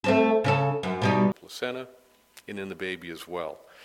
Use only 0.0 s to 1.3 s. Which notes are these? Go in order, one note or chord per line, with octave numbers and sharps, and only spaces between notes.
A3 C4 A4
C#3 C#4 A4
F#2
B2 G3 D#4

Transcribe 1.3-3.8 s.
placenta and in the baby as well.